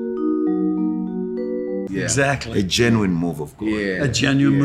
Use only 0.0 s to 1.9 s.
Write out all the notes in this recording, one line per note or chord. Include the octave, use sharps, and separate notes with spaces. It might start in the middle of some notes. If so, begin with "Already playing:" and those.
Already playing: A#3 F#4 A#4
D#4
F#3
A#3
F#4
D4 B4
G3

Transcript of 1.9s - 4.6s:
Yeah. Exactly. A genuine move of God. Yeah. a genuine Yeah.